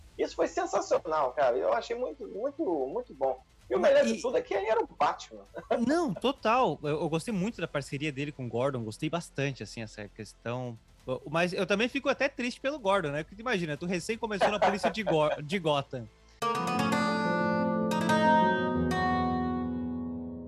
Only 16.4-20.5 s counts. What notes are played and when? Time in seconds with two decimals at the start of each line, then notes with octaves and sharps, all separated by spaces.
16.42 A3 A#3
16.55 B3
16.59 F3
16.67 B3
16.74 A2 C#4
16.92 C4 D4
17.08 A3
17.25 F3
17.41 A2
17.58 C4
17.75 A3
17.91 F3 D#4
18.01 E4
18.07 A2 D#4
18.24 C4
18.41 F#3
18.58 B2
18.75 E2
18.91 B3 F#4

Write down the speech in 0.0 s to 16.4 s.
Isso foi sensacional, cara. Eu achei muito, muito, muito bom. E o melhor de tudo é que ele era o Batman. Não, total. Eu, eu, gostei muito da parceria dele com o Gordon, gostei bastante, assim, essa questão. Mas eu também fico até triste pelo Gordon, né? Porque imagina, tu recém começou na polícia de, Go de Gotham.